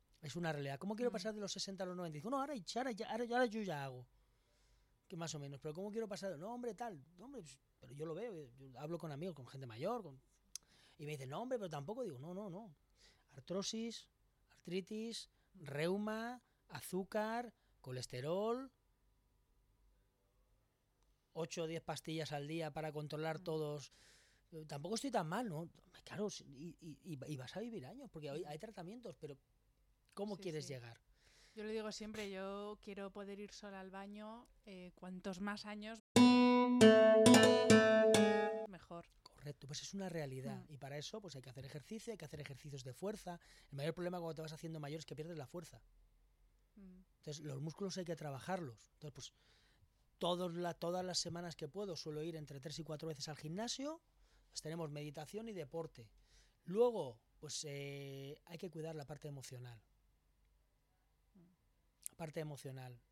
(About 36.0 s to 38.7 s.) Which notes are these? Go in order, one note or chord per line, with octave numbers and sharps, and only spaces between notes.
B3
A3
B3
A3
B3
A3
G#3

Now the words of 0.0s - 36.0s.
Es una realidad. ¿Cómo quiero pasar de los 60 a los 95? No, ahora, ahora, ya- ahora, ahora yo ya hago. Que más o menos. Pero ¿cómo quiero pasar? No, hombre, tal. No, hombre, pues, pero yo lo veo. Yo hablo con amigos, con gente mayor. con- Y me dicen, no, hombre, pero tampoco. Digo, no, no, no. Artrosis, artritis, reuma, azúcar, colesterol. 8 o 10 pastillas al día para controlar todos. Eh, Tampoco estoy tan mal, ¿no? Claro, y, y- y- y vas a vivir años, porque hay, hay tratamientos, pero ¿cómo Sí, quieres sí. llegar? Yo lo digo siempre, yo quiero poder ir sola al baño, eh, cuantos más años